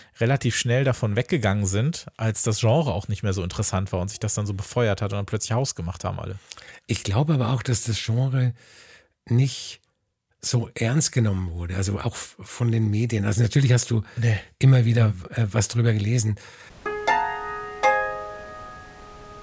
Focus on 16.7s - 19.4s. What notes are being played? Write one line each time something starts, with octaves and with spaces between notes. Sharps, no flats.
G#4
F5 F#5 A5 A#5
C5 D#5 G#5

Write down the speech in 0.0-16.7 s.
relativ schnell davon weggegangen sind, als das Genre auch nicht mehr so interessant war und sich das dann so befeuert hat und dann plötzlich Haus gemacht haben alle. Ich glaube aber auch, dass das Genre nicht so ernst genommen wurde, also auch von den Medien. Also natürlich hast du nee. immer wieder äh, was drüber gelesen.